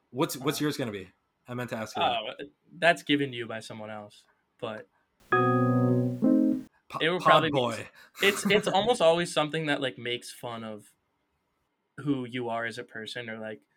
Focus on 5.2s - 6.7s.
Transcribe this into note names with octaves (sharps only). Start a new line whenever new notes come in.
B2 F#3 C4 F#4 D#6 G#6
A3 C4 D#4